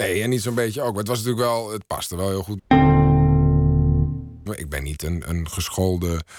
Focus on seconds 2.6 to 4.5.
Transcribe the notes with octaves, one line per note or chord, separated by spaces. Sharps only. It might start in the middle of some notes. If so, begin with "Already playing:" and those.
D#1 D3 C4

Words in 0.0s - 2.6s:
Nee, en niet zo'n beetje ook. Maar het was natuurlijk wel, het paste wel heel goed.